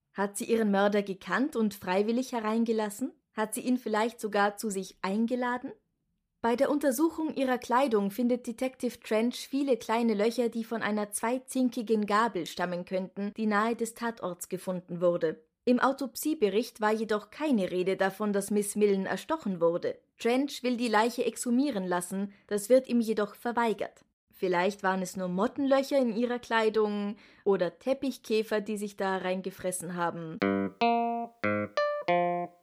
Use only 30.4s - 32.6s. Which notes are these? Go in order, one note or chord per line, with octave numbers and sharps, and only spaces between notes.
G2
A#3
G#2
D5
F3